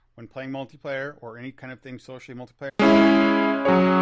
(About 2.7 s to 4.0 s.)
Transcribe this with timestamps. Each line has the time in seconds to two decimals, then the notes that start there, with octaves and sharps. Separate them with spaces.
2.79 G#3 C#4 E4
3.65 F#3 C#4 G#4 C#5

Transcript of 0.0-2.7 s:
when playing multiplayer or any kind of thing socially multiplayer